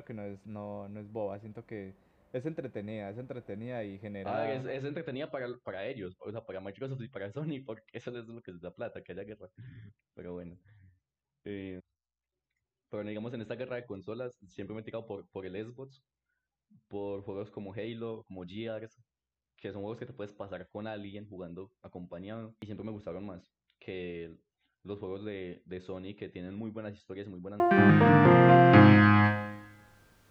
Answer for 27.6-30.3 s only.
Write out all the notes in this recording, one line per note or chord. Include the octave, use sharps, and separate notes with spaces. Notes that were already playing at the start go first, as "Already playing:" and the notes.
Already playing: F4
G3
G#2
D#3
A#3
D3
C3 F3
F4
G#2